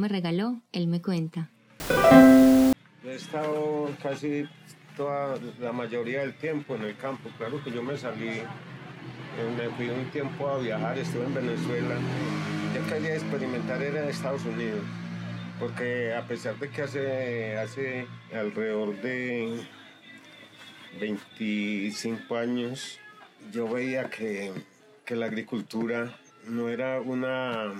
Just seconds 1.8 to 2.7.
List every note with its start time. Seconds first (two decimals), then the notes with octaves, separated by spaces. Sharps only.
1.90 B4
1.97 G4
2.04 E5
2.11 C4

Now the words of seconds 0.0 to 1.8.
me regaló, él me cuenta.